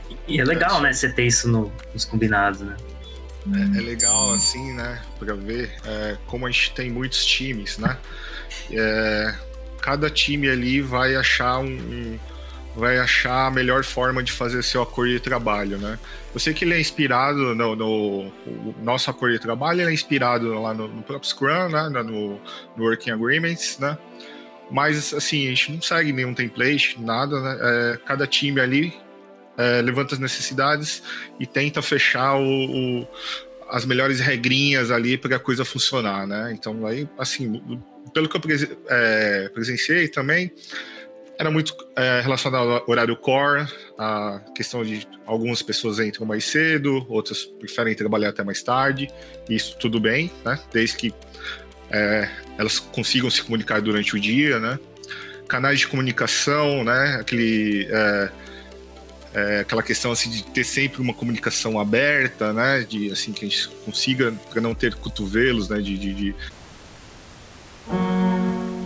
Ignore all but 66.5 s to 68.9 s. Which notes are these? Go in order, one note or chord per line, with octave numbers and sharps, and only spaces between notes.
F#3 A#3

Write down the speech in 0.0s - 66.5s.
e é legal, né, você ter isso no, nos combinados, né? É, é, legal, assim, né, pra ver é, como a gente tem muitos times, né? É, cada time ali vai achar um, um vai achar a melhor forma de fazer seu acordo de trabalho, né? Eu sei que ele é inspirado no, no nosso acordo de trabalho, ele é inspirado lá no, no próprio Scrum, né? No, no, Working Agreements, né? Mas assim a gente não segue nenhum template, nada, né? É, cada time ali é, levanta as necessidades e tenta fechar o, o as melhores regrinhas ali para a coisa funcionar, né? Então aí assim pelo que eu é, presenciei também era muito é, relacionado ao horário core, a questão de algumas pessoas entram mais cedo, outras preferem trabalhar até mais tarde. Isso tudo bem, né? Desde que é, elas consigam se comunicar durante o dia, né? Canais de comunicação, né? Aquele, é, é, aquela questão assim de ter sempre uma comunicação aberta, né? De assim que a gente consiga para não ter cotovelos, né? De, de,